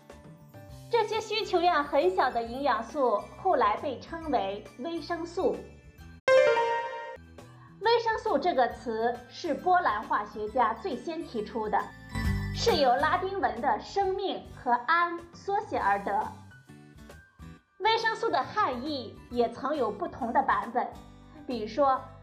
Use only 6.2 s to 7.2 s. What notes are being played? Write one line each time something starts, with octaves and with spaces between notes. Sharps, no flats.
C5
D5
A#4
A#5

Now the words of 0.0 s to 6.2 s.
这些需求量很小的营养素后来被称为维生素。